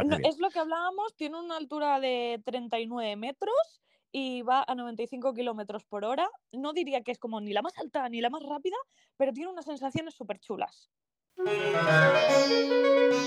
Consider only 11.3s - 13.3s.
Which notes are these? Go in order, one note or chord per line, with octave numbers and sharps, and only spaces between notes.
F#4
G#3 G#4
F#3 G#4
E3 E5
D#3 D#5
B2 C#5
A#3 D#5
C#4 C#5
A#4
B4
C#5
B4
B3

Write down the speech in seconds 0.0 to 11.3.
Es lo que hablábamos, tiene una altura de 39 metros y va a 95 kilómetros por hora. No diría que es como ni la más alta ni la más rápida, pero tiene unas sensaciones súper chulas.